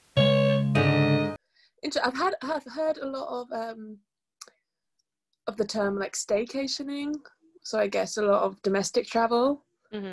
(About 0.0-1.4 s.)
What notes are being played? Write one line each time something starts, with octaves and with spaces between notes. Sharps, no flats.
C#3 G#3 C#5
G#2 D3 D#5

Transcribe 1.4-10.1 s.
Inter- I've had I've heard a lot of um of the term like staycationing. So I guess a lot of domestic travel, Mhm.